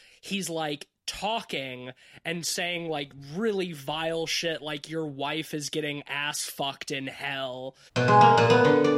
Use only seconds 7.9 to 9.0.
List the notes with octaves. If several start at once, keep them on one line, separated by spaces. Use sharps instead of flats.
B2
G#3
A#3
A#2
B3
D3
D5